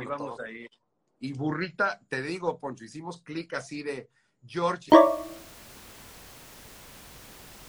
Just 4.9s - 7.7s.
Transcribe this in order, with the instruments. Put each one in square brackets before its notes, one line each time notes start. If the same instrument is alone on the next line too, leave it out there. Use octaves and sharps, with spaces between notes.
[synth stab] D#4 E4 C#5 D5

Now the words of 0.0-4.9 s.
a íbamos todos, ahí. y burrita, te digo, Poncho, hicimos clic así de George